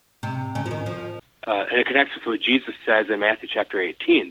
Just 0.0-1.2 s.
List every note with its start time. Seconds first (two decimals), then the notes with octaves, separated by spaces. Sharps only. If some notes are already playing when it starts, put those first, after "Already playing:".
0.23 C3
0.55 C#3
0.66 F3
0.71 D#3
0.86 F3